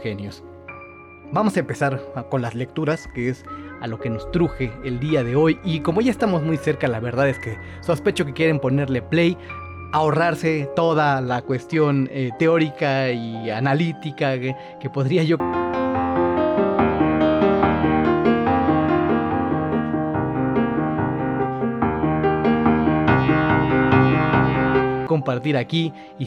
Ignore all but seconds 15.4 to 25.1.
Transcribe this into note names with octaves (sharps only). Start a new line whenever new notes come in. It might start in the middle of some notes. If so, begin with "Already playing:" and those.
Already playing: F2 F3 C4
F4
C4
F2
F3
D#4
G3
D#2
D#3
D#4
G3
D#2
D#3
F4
A#3
F2
D#3
F4
A#3
F2
D#3
A#3
D#3
C2
C3
A#3
D#3
C2
C3
G4
A#3
D#2
D#3
G4
A#3
D#2
D#3
C2
D#3
C2
C3
C2
D#3
C2
C3
G4